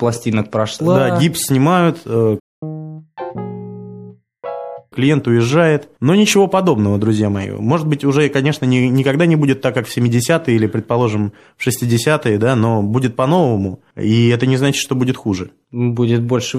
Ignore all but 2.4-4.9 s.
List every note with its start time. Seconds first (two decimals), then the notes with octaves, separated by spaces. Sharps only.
2.62 D#3
3.18 F4 F#4 C5 G5 A5
3.35 A#2 F#3 G#4
4.44 B4 C#5 E5 F5 G#5